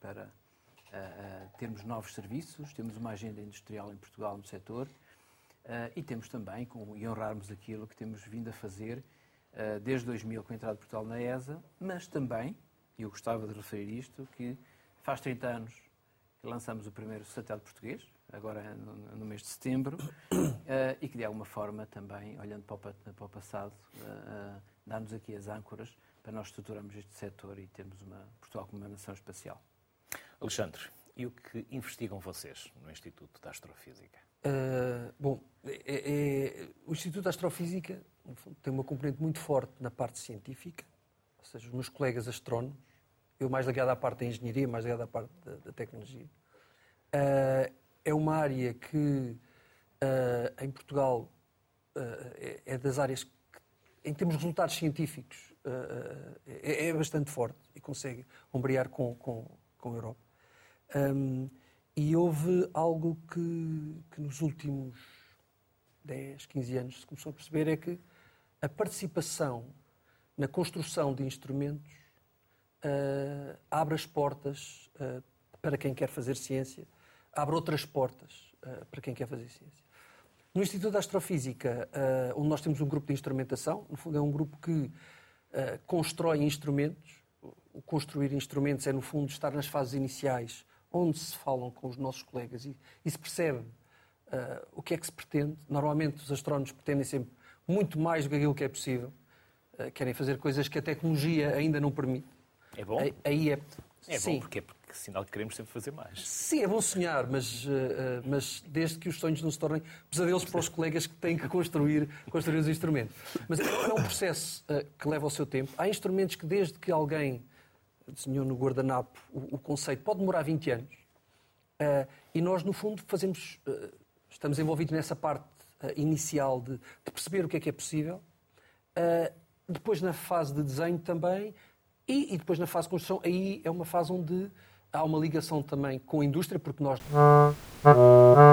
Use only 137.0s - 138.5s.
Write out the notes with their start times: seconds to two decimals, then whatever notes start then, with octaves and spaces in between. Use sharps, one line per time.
137.09 D3
137.86 D3
137.94 B2
138.35 D3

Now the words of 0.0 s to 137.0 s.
para uh, termos novos serviços, temos uma agenda industrial em Portugal no setor uh, e temos também, com, e honrarmos aquilo que temos vindo a fazer uh, desde 2000 com a entrada de Portugal na ESA, mas também, e eu gostava de referir isto, que faz 30 anos que lançamos o primeiro satélite português, agora no, no mês de setembro, e que de alguma forma também, olhando para o, para o passado, dá-nos aqui as âncoras para nós estruturarmos este setor e termos uma, Portugal como uma nação espacial. Alexandre, e o que investigam vocês no Instituto de Astrofísica? Uh, bom, é, é, o Instituto de Astrofísica tem uma componente muito forte na parte científica, ou seja, os meus colegas astrónomos, eu mais ligado à parte da engenharia, mais ligado à parte da, da tecnologia. Uh, é uma área que uh, em Portugal é, é, das áreas que, em termos de resultados científicos, é, é, bastante forte e consegue ombrear com, com, com a Europa. Um, e houve algo que, que nos últimos 10, 15 anos se começou a perceber é que a participação na construção de instrumentos uh, abre as portas uh, para quem quer fazer ciência, abre outras portas uh, para quem quer fazer ciência. No Instituto de Astrofísica, onde nós temos um grupo de instrumentação, no fundo é um grupo que constrói instrumentos. O construir instrumentos é, no fundo, estar nas fases iniciais onde se falam com os nossos colegas e, e se percebe uh, o que é que se pretende. Normalmente os astrónomos pretendem sempre muito mais do que aquilo que é possível. Uh, querem fazer coisas que a tecnologia ainda não permite. É bom? Aí é... É Sim. bom porque porque sinal que queremos sempre fazer mais. Sim, é bom sonhar, mas, uh, mas desde que os sonhos não se tornem pesadelos para os colegas que têm que construir, construir os instrumentos. Mas é um processo uh, que leva o seu tempo. Há instrumentos que desde que alguém desenhou no guardanapo o, o, conceito, pode demorar 20 anos. Uh, e nós, no fundo, fazemos, estamos envolvidos nessa parte inicial de, de, perceber o que é que é possível. depois, na fase de desenho também, e, e, depois na fase de construção, aí é uma fase onde há uma ligação também com a indústria, porque nós